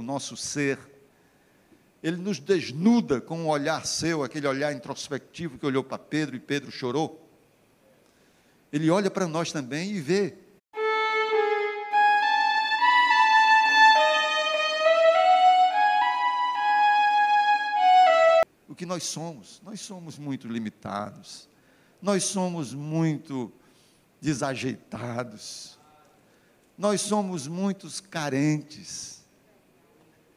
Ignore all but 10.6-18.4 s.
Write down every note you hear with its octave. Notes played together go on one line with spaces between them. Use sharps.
A4
G#4
G#5
A5
B5
A5
A5
D#5
D#5
E5
F#5
G#5
B5
G#5
F#5
E5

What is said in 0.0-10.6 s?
nosso ser. Ele nos desnuda com um olhar seu, aquele olhar introspectivo que olhou para Pedro e Pedro chorou. Ele olha para nós também e vê